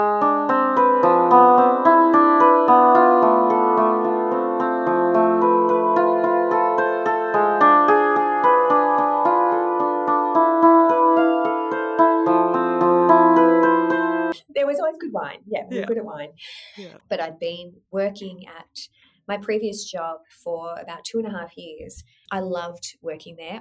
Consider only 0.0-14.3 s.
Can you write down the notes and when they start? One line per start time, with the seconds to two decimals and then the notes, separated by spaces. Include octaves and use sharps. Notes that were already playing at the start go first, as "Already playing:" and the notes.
Already playing: G#3
0.21 D4
0.49 C4
0.76 B4
1.03 F3
1.31 B3
1.58 C4
1.85 E4
2.14 D4
2.40 B4
2.68 B3
2.95 F4
3.22 A3
3.50 A4
3.77 A3
4.04 F4
4.31 C4
4.60 C4
4.86 F3
5.14 A3
5.41 B4
5.69 B4
5.96 F4
6.24 F4
6.51 A4
6.78 C5
7.06 A4
7.34 G#3
7.61 D4
7.88 G#4
8.16 G#4
8.43 B4
8.70 D4
8.98 D4
9.25 F4
9.52 A4
9.80 D4
10.07 D4
10.35 E4
10.62 E4
10.89 B4
11.17 F5
11.45 A4
11.71 C5
11.99 E4
12.26 F3
12.54 C4
12.81 F3
13.09 E4
13.36 B4
13.63 C5
13.90 C5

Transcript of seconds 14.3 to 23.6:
There was always good wine. Yeah, we yeah. were good at wine. Yeah. But I'd been working at my previous job for about two and a half years. I loved working there.